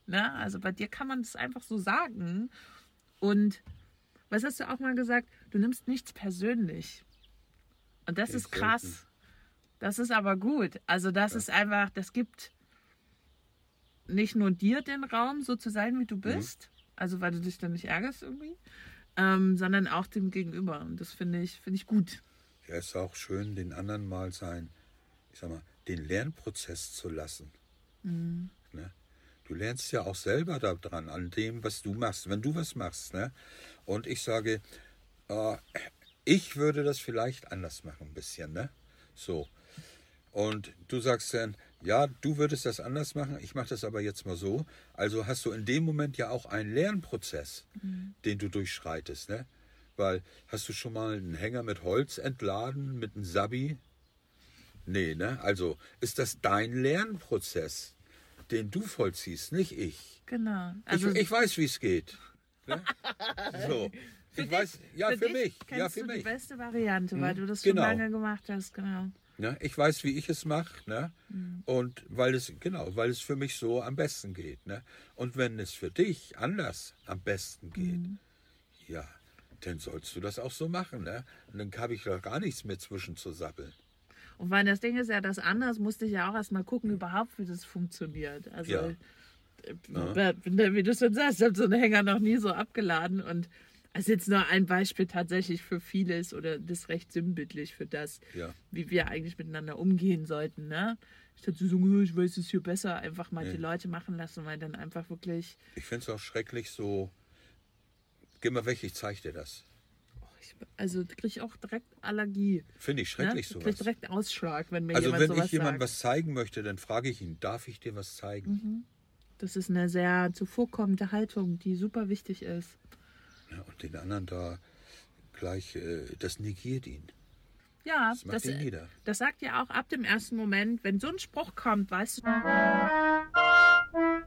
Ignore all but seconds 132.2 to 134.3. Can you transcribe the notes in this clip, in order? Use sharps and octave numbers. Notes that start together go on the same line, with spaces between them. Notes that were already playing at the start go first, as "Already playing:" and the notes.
A3 A#3
E3 F#3 G3 A3 C#4 E4
D#4
D#3 F5 C6 F6
E4